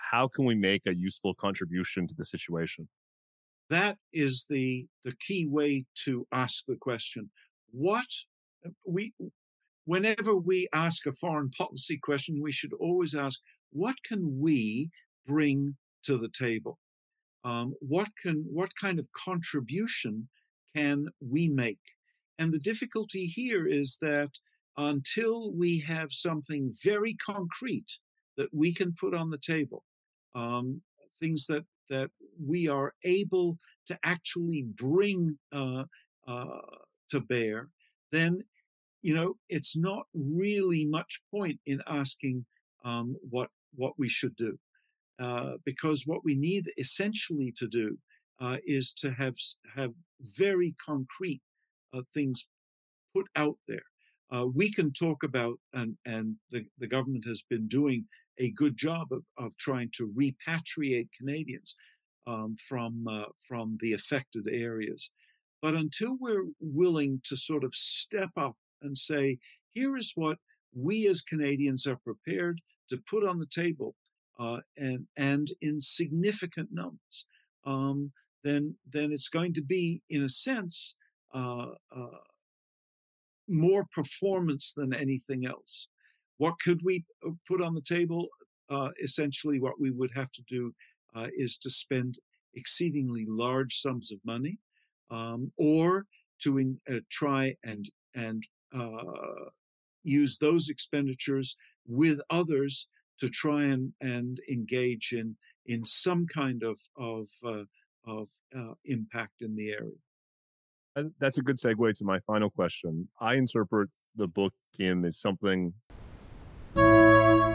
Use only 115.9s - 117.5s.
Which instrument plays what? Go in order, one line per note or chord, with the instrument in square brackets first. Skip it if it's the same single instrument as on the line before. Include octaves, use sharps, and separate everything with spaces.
[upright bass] A1 [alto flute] E4 [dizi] C#5